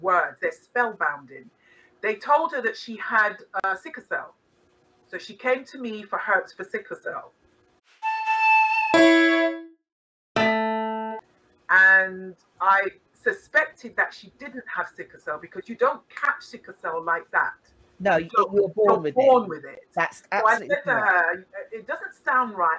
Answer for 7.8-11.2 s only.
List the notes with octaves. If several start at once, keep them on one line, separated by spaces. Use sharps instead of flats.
A5
A5
E4 C#5
A3